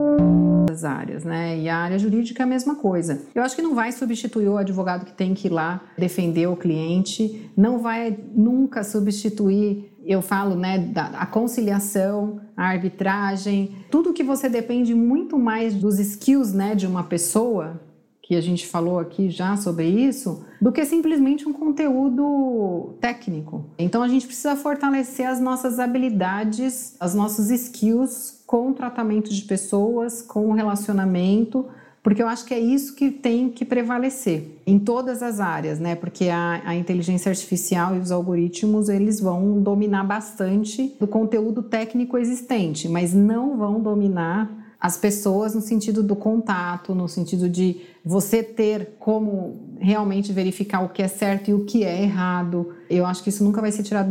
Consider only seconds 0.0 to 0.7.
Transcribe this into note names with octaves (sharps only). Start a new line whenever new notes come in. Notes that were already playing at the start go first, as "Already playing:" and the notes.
Already playing: D4
F3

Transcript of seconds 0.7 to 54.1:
as áreas, né? E a área jurídica é a mesma coisa. Eu acho que não vai substituir o advogado que tem que ir lá defender o cliente, não vai nunca substituir eu falo, né, da a conciliação, a arbitragem, tudo que você depende muito mais dos skills, né, de uma pessoa que a gente falou aqui já sobre isso, do que simplesmente um conteúdo técnico. Então a gente precisa fortalecer as nossas habilidades, as nossas skills com o tratamento de pessoas, com o relacionamento, porque eu acho que é isso que tem que prevalecer em todas as áreas, né? Porque a, a, inteligência artificial e os algoritmos eles vão dominar bastante do conteúdo técnico existente, mas não vão dominar as pessoas no sentido do contato, no sentido de você ter como realmente verificar o que é certo e o que é errado. Eu acho que isso nunca vai ser tirado